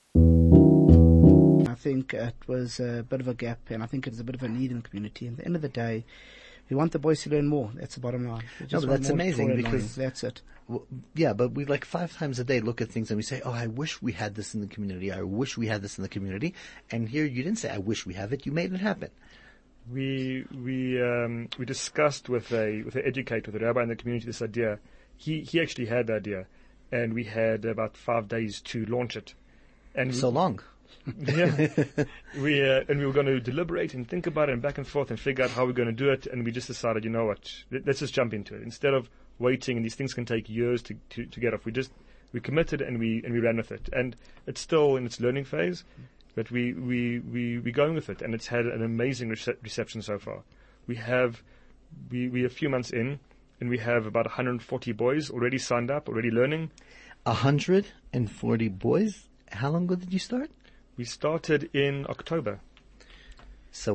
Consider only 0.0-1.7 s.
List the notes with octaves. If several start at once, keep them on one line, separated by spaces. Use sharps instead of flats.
E2
D#3 F#3 C#4 E4
E2
D#3 F#3 C#4 E4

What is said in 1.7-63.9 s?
I think it was a bit of a gap, and I think it's a bit of a need in the community. And at the end of the day, we want the boys to learn more. That's the bottom line. No, but that's amazing because- that's it. Well, yeah, but we like five times a day look at things and we say, "Oh, I wish we had this in the community. I wish we had this in the community." And here you didn't say, "I wish we have it." You made it happen. We we um, we discussed with a with an educator, with a rabbi in the community, this idea. He he actually had the idea, and we had about five days to launch it. And So long. yeah, we uh, and we were going to deliberate and think about it and back and forth and figure out how we're going to do it. And we just decided, you know what, let- let's just jump into it instead of waiting. And these things can take years to, to, to get off. We just we committed and we and we ran with it. And it's still in its learning phase, but we we we we going with it. And it's had an amazing rece- reception so far. We have we we a few months in. And we have about 140 boys already signed up, already learning. Hundred and forty boys. How long ago did you start? We started in October. So